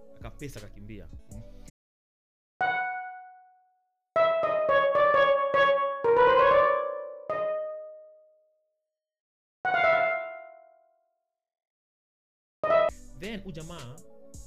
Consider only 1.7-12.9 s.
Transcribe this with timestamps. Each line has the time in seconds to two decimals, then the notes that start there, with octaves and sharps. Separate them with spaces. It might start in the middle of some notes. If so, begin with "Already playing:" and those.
2.61 F#5
4.16 E5
4.43 D#5
4.69 C#5
4.95 D5
5.14 C#5
5.54 C#5
6.04 A#4
6.17 B4
6.27 C5
6.39 C#5
6.51 D5
7.30 D#5
9.65 F#5
9.74 F5
9.84 E5
9.93 F5
12.64 D#5
12.70 E5